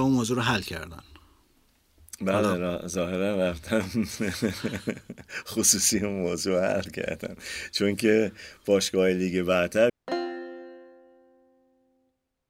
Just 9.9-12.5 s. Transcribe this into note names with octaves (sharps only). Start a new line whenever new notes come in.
C4 F4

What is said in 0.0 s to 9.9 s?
اون موضوع رو حل کردن. بله را- ظاهرا رفتن. خصوصی اون موضوع حل کردن. چون که باشگاه لیگ برتر